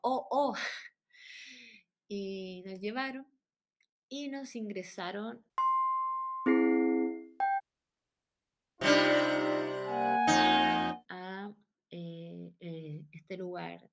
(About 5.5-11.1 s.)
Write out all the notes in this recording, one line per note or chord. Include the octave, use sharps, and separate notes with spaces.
C6
C4 E4 G#4 C7
G5
C3 G3 D4 D#4 F4
A#3 F#5 G#5
F2 D#4